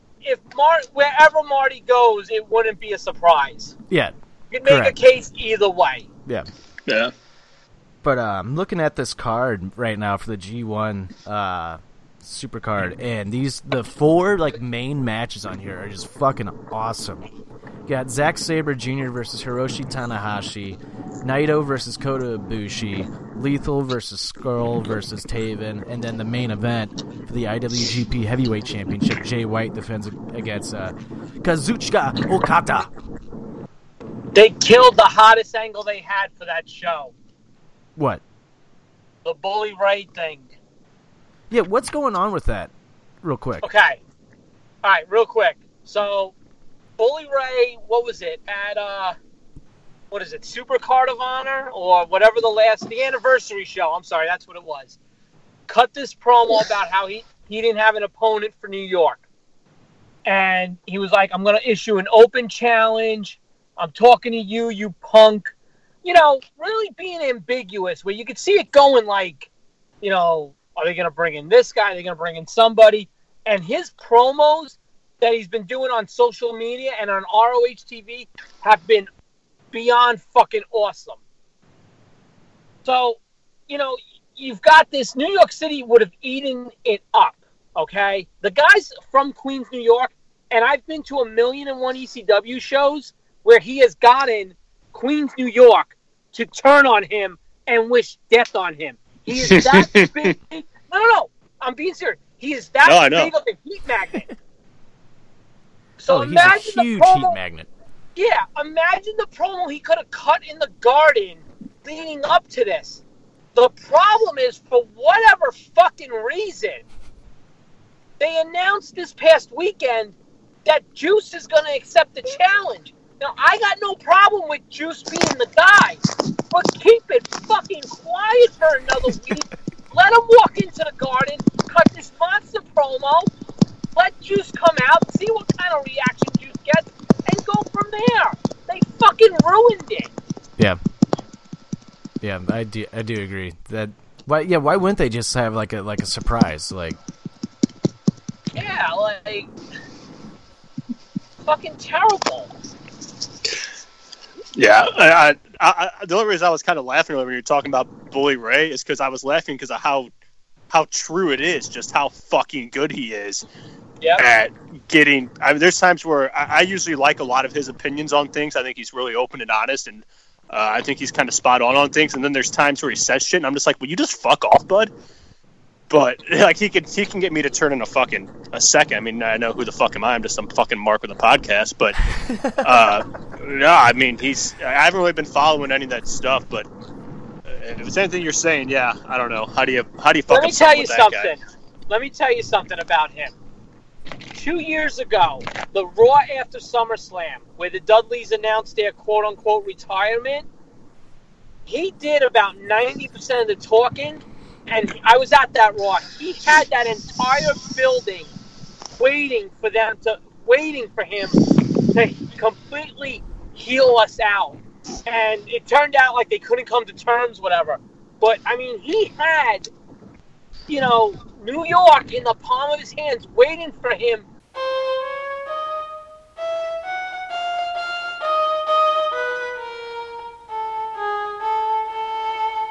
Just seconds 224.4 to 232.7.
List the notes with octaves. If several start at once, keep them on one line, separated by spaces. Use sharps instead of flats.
C5
C#5
D#5
E5
F#5
F5
F5
D#5
D#5
B4
A#4
A4
G#4
A4
A4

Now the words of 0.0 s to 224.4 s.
if Mar wherever Marty goes, it wouldn't be a surprise. yeah You could make Correct. a case either way. yeah. Yeah. But I'm looking at this card right now for the G1 uh, Super Card, and these the four like main matches on here are just fucking awesome. You got Zack Sabre Jr. versus Hiroshi Tanahashi, Naito versus Kota Ibushi, Lethal versus Scurll versus Taven, and then the main event for the IWGP Heavyweight Championship. Jay White defends against uh, Kazuchika Okada. They killed the hottest angle they had for that show. What? The Bully Ray thing. Yeah, what's going on with that? Real quick. Okay. All right, real quick. So, Bully Ray, what was it at? uh What is it? Super Card of Honor or whatever the last the anniversary show. I'm sorry, that's what it was. Cut this promo about how he he didn't have an opponent for New York, and he was like, "I'm going to issue an open challenge. I'm talking to you, you punk." You know, really being ambiguous, where you could see it going like, you know, are they going to bring in this guy? Are they going to bring in somebody? And his promos that he's been doing on social media and on ROH TV have been beyond fucking awesome. So, you know, you've got this. New York City would have eaten it up. Okay, the guys from Queens, New York, and I've been to a million and one ECW shows where he has gotten Queens, New York to turn on him and wish death on him. He is that big. No, no, no. I'm being serious. He is that No, big of a heat magnet. So oh, he's a imagine huge the heat magnet. Yeah, imagine the promo he could have cut in the garden leading up to this. The problem is, for whatever fucking reason, they announced this past weekend that Juice is going to accept the challenge. Now, I got no problem with Juice being the guy, but keep it fucking quiet for another week. Let him walk into the garden, cut this monster promo, let Juice come out, see what kind of reaction Juice gets, and go from there. They fucking ruined it. Yeah. Yeah, I do. I do agree that. Why? Yeah, why wouldn't they just have like a like a surprise? Like, Yeah, like fucking terrible. Yeah, I, I, I, the only reason I was kind of laughing when you were talking about Bully Ray is because I was laughing because of how how true it is, just how fucking good he is Yeah. at getting. I mean, there's times where I, I usually like a lot of his opinions on things. I think he's really open and honest, and uh, I think he's kind of spot on on things. And then there's times where he says shit, and I'm just like, "Will you just fuck off, bud?" But like he can he can get me to turn in a fucking a second. I mean, I know who the fuck am I? I'm just some fucking mark with a podcast. But uh, no, I mean he's. I haven't really been following any of that stuff. But uh, if it's anything you're saying, yeah, I don't know. How do you how do you fucking Let me tell you with that guy? something. Let me tell you something about him. Two years ago, the Raw after SummerSlam, where the Dudleys announced their quote unquote retirement, he did about 90% of the talking, and I was at that rock. He had that entire building waiting for them to, waiting for him to completely heal us out. And it turned out like they couldn't come to terms, whatever. But, I mean, he had you know, New York in the palm of his hands, waiting for him